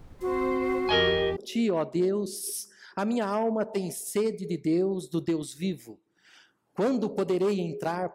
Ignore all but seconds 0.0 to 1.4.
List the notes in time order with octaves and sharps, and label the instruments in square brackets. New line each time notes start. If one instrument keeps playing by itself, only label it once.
[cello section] C4 C5 [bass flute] F#4
[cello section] F2 G4 [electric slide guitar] A#4 D#5 G#5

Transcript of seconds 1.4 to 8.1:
ti, ó Deus. A minha alma tem sede de Deus, do Deus vivo. Quando poderei entrar